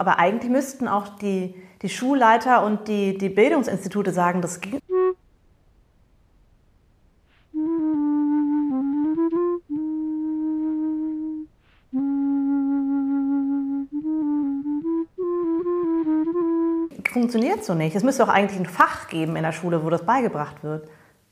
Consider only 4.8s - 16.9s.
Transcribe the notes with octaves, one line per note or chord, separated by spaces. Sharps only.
F#4
D#4
E4
D#4
D4
C4
C#4
D4
D#4
E4
E4
F4
D4
D#4
C4
C#4
D4
D#4
D4
C#4
D4
E4
F#4
F4
E4
F#4
F4
E4
D#4
E4
F4
E4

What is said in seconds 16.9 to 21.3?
funktioniert so nicht. Es müsste auch eigentlich ein Fach geben in der Schule, wo das beigebracht wird.